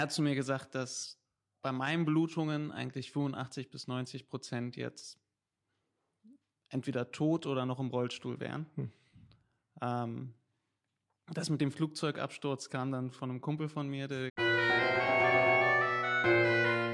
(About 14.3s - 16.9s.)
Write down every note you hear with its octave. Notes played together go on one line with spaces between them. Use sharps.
A#2 B4
A#4
B2
C3 C5
B2 C#5
C3
B2 D5
C3 C#5
B2
D5
E5
F#5
A#2 C5
B4
F4